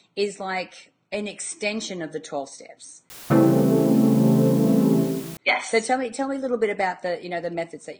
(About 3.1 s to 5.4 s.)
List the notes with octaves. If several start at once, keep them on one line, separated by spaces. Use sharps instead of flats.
C#3 E3 G3 A3 C4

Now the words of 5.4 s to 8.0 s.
Yes. So tell me, tell me a little bit about the, you know, the methods that